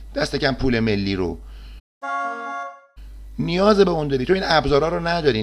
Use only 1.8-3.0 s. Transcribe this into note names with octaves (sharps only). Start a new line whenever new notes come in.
C#4 C#5 F5
A#3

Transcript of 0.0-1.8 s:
دست کم پول ملی رو.